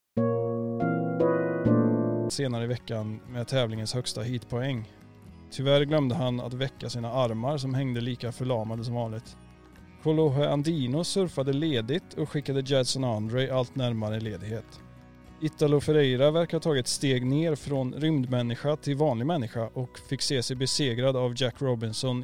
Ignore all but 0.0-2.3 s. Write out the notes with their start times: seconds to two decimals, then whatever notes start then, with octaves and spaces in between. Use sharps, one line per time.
0.17 A#2 A#3 C#5
0.80 E3 C4 F5
1.20 E4 F4 B4 C#5 D#5
1.65 A#2 A3 D4 C5 D5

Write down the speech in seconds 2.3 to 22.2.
senare i veckan med tävlingens högsta heatpoäng. Tyvärr glömde han att väcka sina armar som hängde lika förlamade som vanligt. Kolohe Andino surfade ledigt och skickade Jadson Andre allt närmare ledighet. Italo Ferreira verkar ha tagit steg ner från rymdmänniska till vanlig människa och fick se sig besegrad av Jack Robinson